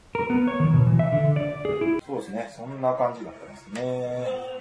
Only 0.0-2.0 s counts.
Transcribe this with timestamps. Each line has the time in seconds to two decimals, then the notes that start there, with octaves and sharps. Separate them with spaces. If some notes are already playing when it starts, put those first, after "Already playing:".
0.15 A#4
0.30 B3
0.48 C#5
0.60 D#3
0.73 B2
0.87 E3
0.99 E5
1.12 D3
1.36 D5
1.65 G#4
1.81 E4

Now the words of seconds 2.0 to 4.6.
そうですね。そんな感じだったんですね。